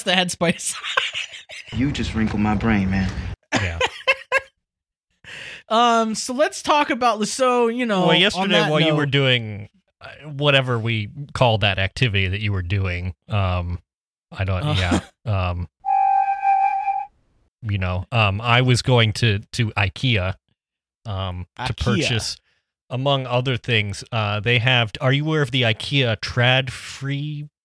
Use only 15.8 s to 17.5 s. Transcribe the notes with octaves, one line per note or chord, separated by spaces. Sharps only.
G5 G#5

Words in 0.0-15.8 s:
the headspace. You just wrinkled my brain, man. yeah. um, so let's talk about so you know. well, on yesterday that while you were doing uh, whatever we call that activity that you were doing, um, I don't, Uh. yeah, um,